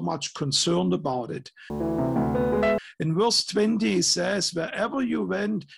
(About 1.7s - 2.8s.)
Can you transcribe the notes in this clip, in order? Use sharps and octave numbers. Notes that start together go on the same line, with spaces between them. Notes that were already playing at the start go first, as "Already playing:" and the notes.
Already playing: D2
E3
C3
D2
B3
G#3
E5